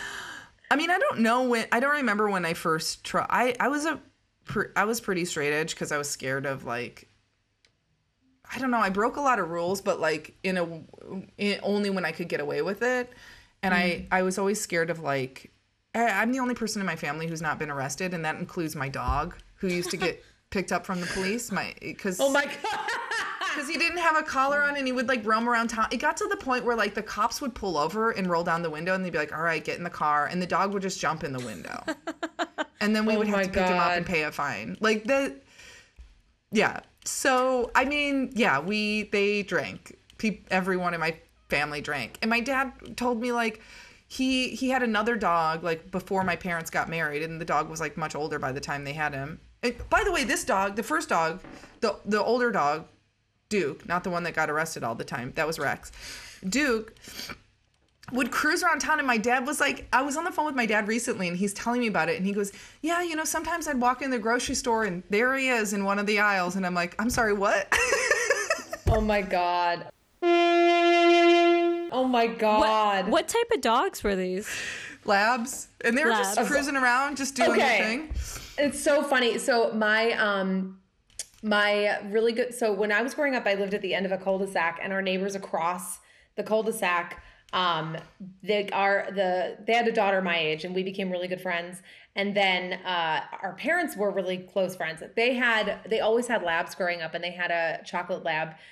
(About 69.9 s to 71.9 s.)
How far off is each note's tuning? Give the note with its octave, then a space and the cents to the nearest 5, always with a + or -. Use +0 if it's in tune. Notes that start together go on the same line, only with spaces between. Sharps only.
F4 -30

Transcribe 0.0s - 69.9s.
I mean, I don't know when. I don't remember when I first tried. I I was a, pre, I was pretty straight edge because I was scared of like. I don't know. I broke a lot of rules, but like in a in, only when I could get away with it, and I mm. I was always scared of like. I, I'm the only person in my family who's not been arrested, and that includes my dog, who used to get picked up from the police. My because Oh my god! Because he didn't have a collar on and he would like roam around town. It got to the point where like the cops would pull over and roll down the window and they'd be like, "All right, get in the car," and the dog would just jump in the window, and then we Oh would have to pick him up and pay a fine. Like the, yeah. So I mean, yeah, we they drank. Pe- everyone in my family drank, and my dad told me like. He, he had another dog like before my parents got married and the dog was like much older by the time they had him. And, by the way, this dog, the first dog, the the older dog, Duke, not the one that got arrested all the time. That was Rex. Duke would cruise around town and my dad was like I was on the phone with my dad recently and he's telling me about it and he goes, "Yeah, you know, sometimes I'd walk in the grocery store and there he is in one of the aisles." And I'm like, "I'm sorry, what?" Oh my god!